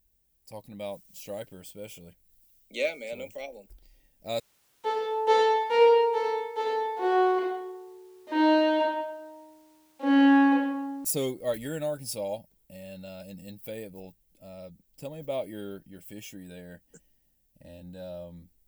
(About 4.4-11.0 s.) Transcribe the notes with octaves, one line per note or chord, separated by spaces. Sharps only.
A4
A4
A#4
A4
A4
F#4
D#4
C#4